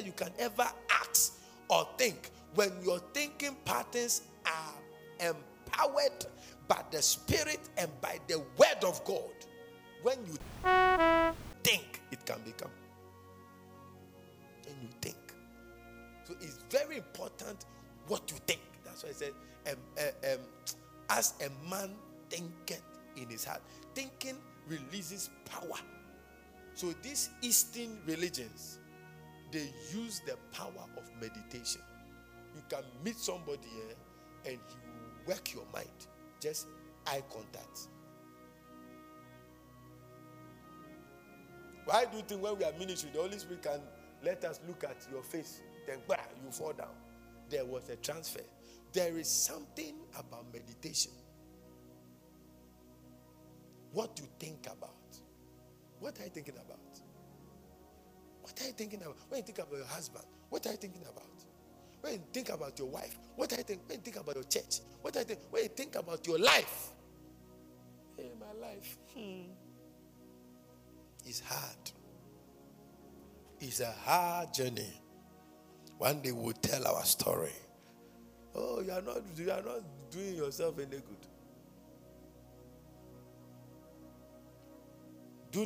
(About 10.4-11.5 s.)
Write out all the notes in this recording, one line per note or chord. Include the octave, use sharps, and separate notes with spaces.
F#4
E4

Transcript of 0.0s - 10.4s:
you can ever ask or think. When your thinking patterns are empowered by the Spirit and by the Word of God, when you